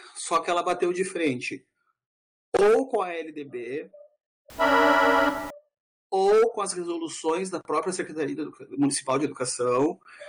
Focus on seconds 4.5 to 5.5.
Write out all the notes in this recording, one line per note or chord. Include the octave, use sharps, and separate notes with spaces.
C#4 D4 A#4 E5 B5